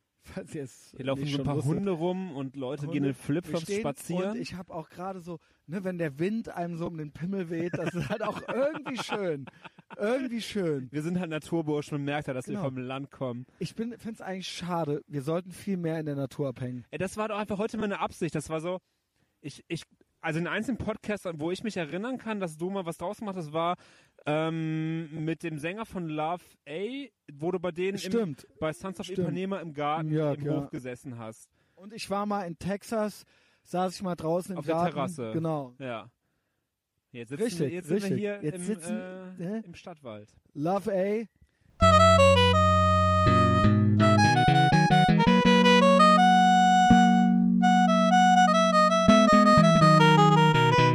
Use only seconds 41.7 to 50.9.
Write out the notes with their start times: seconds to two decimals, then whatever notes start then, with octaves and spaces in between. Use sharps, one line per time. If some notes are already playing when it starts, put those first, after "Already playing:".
41.82 F#2 E5
41.92 D#5
41.99 E5
42.18 C#5
42.36 B4
42.54 D#5
43.26 F#2 A#2
43.64 G#2 B2
43.99 G#2 B2 E5
44.18 G#5
44.24 B2 D#3
44.36 F#5
44.48 C#3 E3
44.54 F#5
44.72 D#3 F#3 G#5
44.90 D#3 F#3 F#5
45.08 E3 G#3
45.19 A#4
45.27 F#3 A#3 B4
45.45 F#3 A#3 B4
45.64 B4
45.81 C#5
46.00 D#5
46.17 F#5
46.90 F#3 A#3
47.63 F#5
47.88 E5
48.11 F#5
48.36 F#5
48.47 D#5
48.53 E5
48.72 D#5
48.90 E5
49.08 G#3 B3 E5
49.27 D#5
49.32 G#3 B3
49.45 D#5
49.57 E3 G#3
49.63 E5
49.75 G#3
49.81 D#3 F#3 D#5
50.00 A#4
50.17 G#4
50.31 G#4
50.36 A#4
50.54 B2 D#3 A#4
50.72 B4
50.78 B2 D#3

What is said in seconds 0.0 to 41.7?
Falls ihr es Hier laufen so ein paar wusstet. Hunde rum und Leute gehen in Flipflops spazieren. Und ich habe auch gerade so, ne, wenn der Wind einem so um den Pimmel weht, das ist halt auch irgendwie schön. Irgendwie schön. wir sind halt Naturburschen und merkt ja, dass Genau. wir vom Land kommen. Ich bin, find's eigentlich schade. Wir sollten viel mehr in der Natur abhängen. Ey, das war doch einfach heute meine Absicht. Das war so, ich, ich, also in einzelnen Podcasts, wo ich mich erinnern kann, dass du mal was draus gemacht hast, war ähm, mit dem Sänger von Love A, wo du bei denen im, bei Sons of Stimmt. Ipanema im Garten Ja, im ja. Hof gesessen hast. Und ich war mal in Texas, saß ich mal draußen im Auf der Garten. Terrasse. Genau. Ja. Jetzt sitzen, Richtig, wir, jetzt sind wir richtig. hier Jetzt im, sitzen- äh, im Stadtwald. Love A,